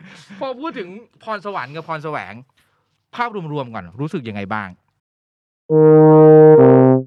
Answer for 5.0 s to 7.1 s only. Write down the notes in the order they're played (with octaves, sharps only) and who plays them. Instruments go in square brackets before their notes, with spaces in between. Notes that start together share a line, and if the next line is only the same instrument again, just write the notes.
[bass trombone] D#3 [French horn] A#4
[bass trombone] C3